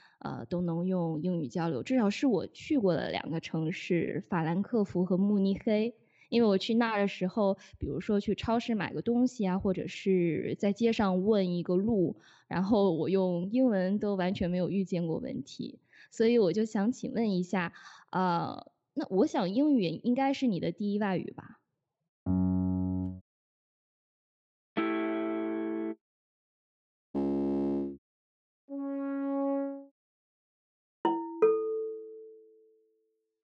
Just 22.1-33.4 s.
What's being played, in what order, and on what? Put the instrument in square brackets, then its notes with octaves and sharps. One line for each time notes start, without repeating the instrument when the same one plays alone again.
[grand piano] F#2
[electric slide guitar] A3 E4 G4
[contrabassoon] C#2
[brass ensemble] C#4
[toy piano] E4
A4